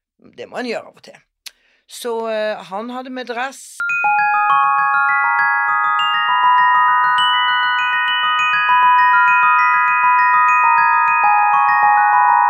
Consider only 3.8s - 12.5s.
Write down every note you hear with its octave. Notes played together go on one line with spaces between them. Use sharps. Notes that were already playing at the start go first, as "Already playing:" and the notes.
Already playing: F6
D#7
G#5
G#6
D#6
C#6
C#6
G#6
F6
B6
A#5
G#6
C#6
D#6
D#6
F7
A#6
B5
B5
A#6
D#6
F#6
F#6
F#7
B6
F#6
F#6
D#7
A#6
F#7
D#6
D#7
G#6
B5
B5
A#6
F6
D#7
D#6
B6
G#6
D#7
B5
A#6
D#6
D#7
A#5
G#6
D#6
D#7
G#5
G#6
C#6
A#6
G#5
F#6
B5
A#5